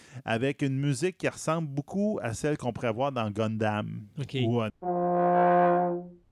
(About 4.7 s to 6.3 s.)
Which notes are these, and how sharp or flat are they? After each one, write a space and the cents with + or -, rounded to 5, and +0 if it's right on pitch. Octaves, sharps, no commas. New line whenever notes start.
F3 +15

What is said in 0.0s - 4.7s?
avec une musique qui ressemble beaucoup à celle qu'on pourrait voir dans Gundam ou euh,